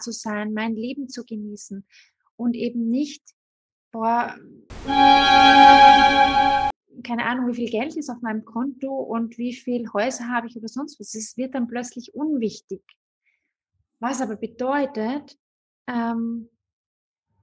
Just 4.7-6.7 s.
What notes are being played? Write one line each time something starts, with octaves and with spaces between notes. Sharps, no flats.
C#4 G5 G#5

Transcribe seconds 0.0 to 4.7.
zu sein, mein Leben zu genießen und eben nicht, boah,